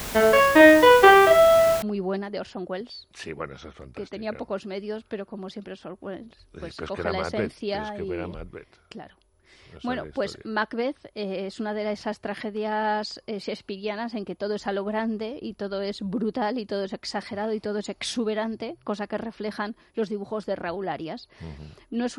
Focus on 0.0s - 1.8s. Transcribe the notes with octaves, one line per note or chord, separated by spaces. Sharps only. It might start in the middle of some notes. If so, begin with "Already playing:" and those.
A3
C#5
D#4
B4
G4
E5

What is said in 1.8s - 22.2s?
muy buena de Orson Welles, Sí, bueno, eso es que fantástico. tenía pocos medios, pero como siempre Orson Welles, pues pero es coge que la Macbeth, esencia pero es que y... era Macbeth. Claro. Bueno, pues historia. Macbeth eh, es una de esas tragedias eh, shakespearianas en que todo es a lo grande y todo es brutal y todo es exagerado y todo es exuberante, cosa que reflejan los dibujos de Raúl Arias. No es